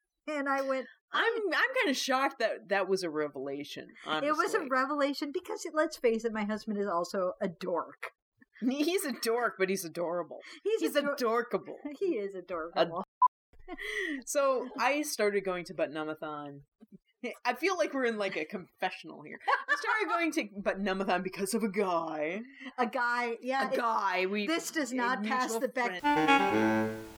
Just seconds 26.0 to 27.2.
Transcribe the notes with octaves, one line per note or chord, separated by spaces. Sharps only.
D4
D#3
C#4
G3
A2